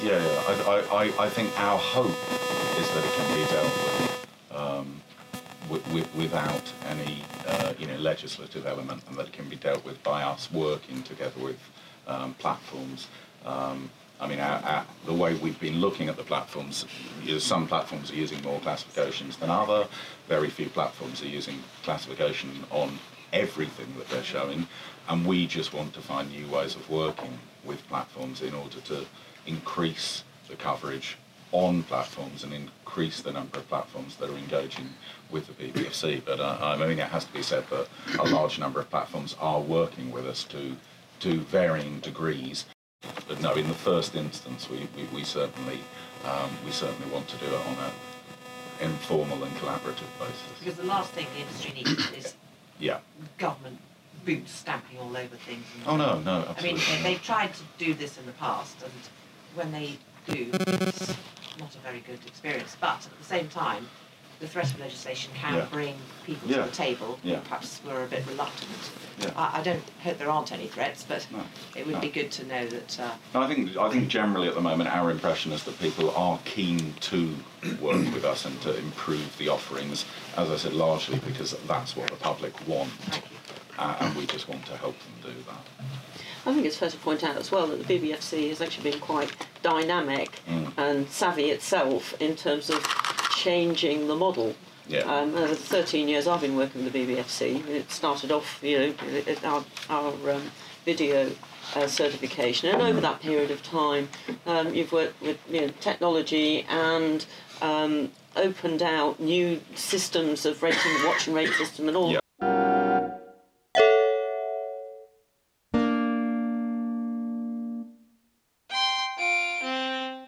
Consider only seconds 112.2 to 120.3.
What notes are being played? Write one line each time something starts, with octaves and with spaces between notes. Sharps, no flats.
B1 G3 C#4 F4 A#4 F#5
A4 C#5 E5 F#5
A#3 D4
G5 C6
F4 D7
C4